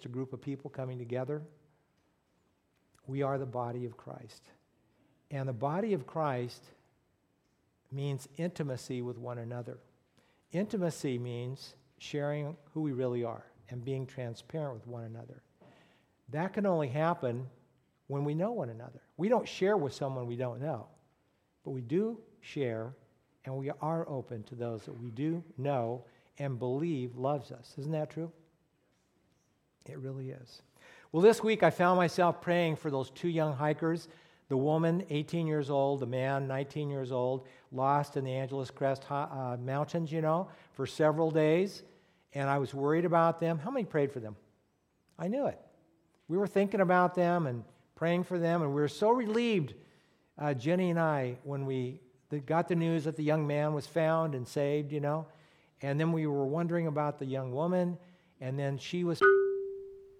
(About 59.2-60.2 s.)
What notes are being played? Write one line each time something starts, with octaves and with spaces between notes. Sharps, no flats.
G4 D#6 F#6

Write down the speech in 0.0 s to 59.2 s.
a group of people coming together. We are the body of Christ. And the body of Christ means intimacy with one another. Intimacy means sharing who we really are and being transparent with one another. That can only happen when we know one another. We don't share with someone we don't know, but we do share and we are open to those that we do know and believe loves us. Isn't that true? It really is. Well, this week I found myself praying for those two young hikers the woman, 18 years old, the man, 19 years old, lost in the Angeles Crest uh, Mountains, you know, for several days. And I was worried about them. How many prayed for them? I knew it. We were thinking about them and praying for them, and we were so relieved, uh, Jenny and I, when we got the news that the young man was found and saved, you know. And then we were wondering about the young woman, and then she was